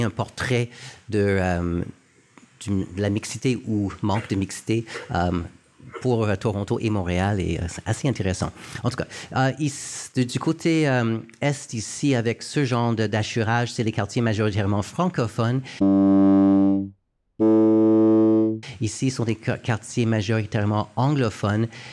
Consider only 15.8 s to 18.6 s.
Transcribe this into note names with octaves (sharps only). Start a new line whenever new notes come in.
G2
A2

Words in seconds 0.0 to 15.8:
un portrait de, euh, de la mixité ou manque de mixité euh, pour euh, Toronto et Montréal et euh, c'est assez intéressant. En tout cas, du côté est ici, avec ce genre d'assurage, c'est les quartiers majoritairement francophones.